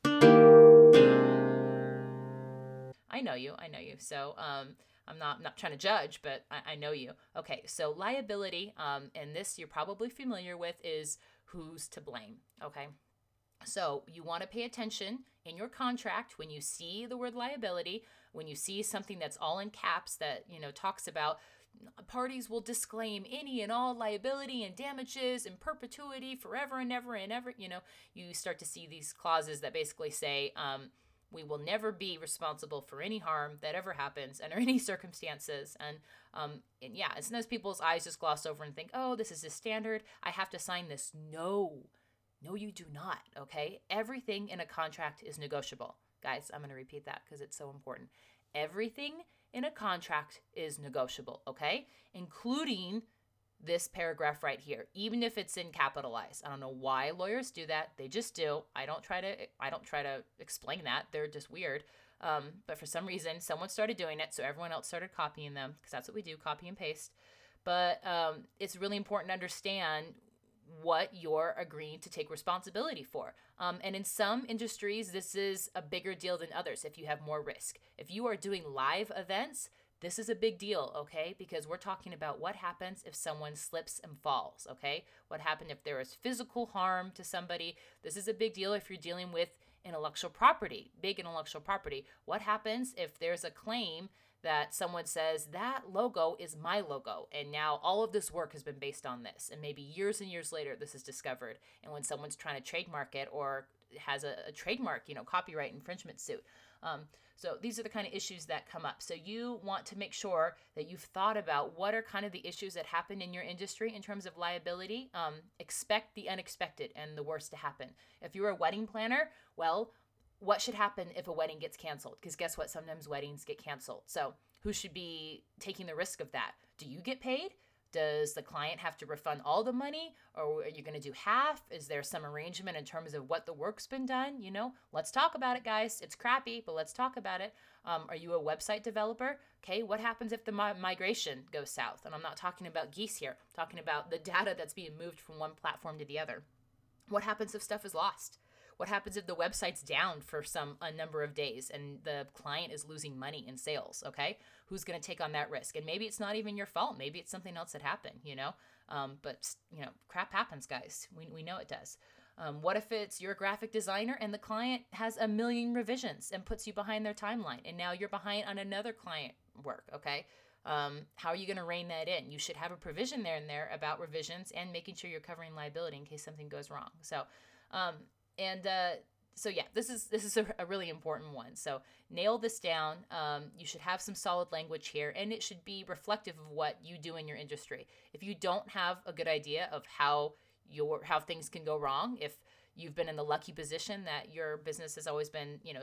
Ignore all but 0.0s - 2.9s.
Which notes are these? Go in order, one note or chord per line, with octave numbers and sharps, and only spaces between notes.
D4
D#3 A#3 E4 G4
C3 G#3 C4 D4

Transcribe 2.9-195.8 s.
I know you, I know you. So um, I'm not not trying to judge, but I, I know you. Okay, so liability, um, and this you're probably familiar with is who's to blame. Okay. So you want to pay attention in your contract when you see the word liability, when you see something that's all in caps that, you know, talks about parties will disclaim any and all liability and damages in perpetuity forever and ever and ever, you know, you start to see these clauses that basically say, um, we will never be responsible for any harm that ever happens under any circumstances. And, um, and yeah, and sometimes people's eyes just gloss over and think, oh, this is a standard. I have to sign this. No, no, you do not. Okay. Everything in a contract is negotiable. Guys, I'm going to repeat that because it's so important. Everything in a contract is negotiable. Okay. Including this paragraph right here even if it's in capitalized i don't know why lawyers do that they just do i don't try to i don't try to explain that they're just weird um, but for some reason someone started doing it so everyone else started copying them because that's what we do copy and paste but um, it's really important to understand what you're agreeing to take responsibility for. Um, and in some industries, this is a bigger deal than others if you have more risk. If you are doing live events, this is a big deal, okay? Because we're talking about what happens if someone slips and falls, okay? What happened if there is physical harm to somebody? This is a big deal if you're dealing with intellectual property, big intellectual property. What happens if there's a claim that someone says that logo is my logo and now all of this work has been based on this. And maybe years and years later this is discovered. And when someone's trying to trademark it or has a, a trademark you know copyright infringement suit. Um, so these are the kind of issues that come up. So you want to make sure that you've thought about what are kind of the issues that happen in your industry in terms of liability. Um, expect the unexpected and the worst to happen. If you're a wedding planner well what should happen if a wedding gets canceled? Because guess what? Sometimes weddings get canceled. So, who should be taking the risk of that? Do you get paid? Does the client have to refund all the money or are you going to do half? Is there some arrangement in terms of what the work's been done? You know, let's talk about it, guys. It's crappy, but let's talk about it. Um, are you a website developer? Okay, what happens if the mi- migration goes south? And I'm not talking about geese here, I'm talking about the data that's being moved from one platform to the other. What happens if stuff is lost? What happens if the website's down for some a number of days and the client is losing money in sales? Okay, who's going to take on that risk? And maybe it's not even your fault. Maybe it's something else that happened. You know, um, but you know, crap happens, guys. We we know it does. Um, what if it's your graphic designer and the client has a million revisions and puts you behind their timeline, and now you're behind on another client work? Okay. Um, how are you going to rein that in? You should have a provision there and there about revisions and making sure you're covering liability in case something goes wrong. So, um, and uh, so yeah, this is this is a, a, really important one. So nail this down. Um, you should have some solid language here, and it should be reflective of what you do in your industry. If you don't have a good idea of how your how things can go wrong, if you've been in the lucky position that your business has always been you know